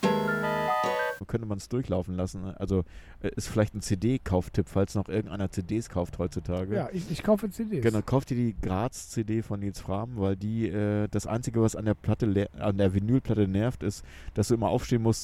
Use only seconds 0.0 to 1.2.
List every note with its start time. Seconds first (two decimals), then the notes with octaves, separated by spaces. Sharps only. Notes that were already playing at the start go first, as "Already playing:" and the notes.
0.03 D#2 G#3 G4 B4 E5 A5
0.28 F6 A6
0.43 D#5 A5 B5
0.68 F#5 D#6
0.83 B4 C#5
0.99 G6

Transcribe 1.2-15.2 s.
äh, könnte man es durchlaufen lassen. Also äh, ist vielleicht ein CD-Kauftipp, falls noch irgendeiner CDs kauft heutzutage. Ja, ich, ich kaufe CDs. Genau, kauft ihr die Graz-CD von Nils Frahm, weil die, äh, das Einzige, was an der Platte, an der Vinylplatte nervt, ist, dass du immer aufstehen musst